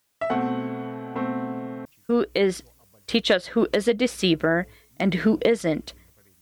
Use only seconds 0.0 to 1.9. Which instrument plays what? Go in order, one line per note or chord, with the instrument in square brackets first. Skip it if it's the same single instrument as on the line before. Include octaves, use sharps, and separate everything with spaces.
[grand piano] E5
B2 A3 C4 F#5
B2 A3 C4